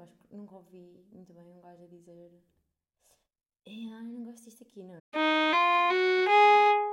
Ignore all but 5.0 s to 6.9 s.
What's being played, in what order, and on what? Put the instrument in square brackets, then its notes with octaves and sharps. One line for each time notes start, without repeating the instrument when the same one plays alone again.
[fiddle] D#4
F4
F#4
G#4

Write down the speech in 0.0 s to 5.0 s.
Eu acho que nunca ouvi muito bem um gajo a dizer. Ah, não gosto disto aqui, não.